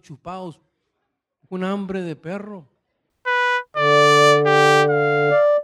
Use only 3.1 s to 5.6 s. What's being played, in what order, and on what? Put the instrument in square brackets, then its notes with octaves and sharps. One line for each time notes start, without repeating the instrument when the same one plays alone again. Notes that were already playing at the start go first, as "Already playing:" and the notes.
[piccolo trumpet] B4
[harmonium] D3 [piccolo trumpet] D5
[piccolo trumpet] G4
F5
[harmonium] D5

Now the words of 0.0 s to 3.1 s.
chupados, un hambre de perro.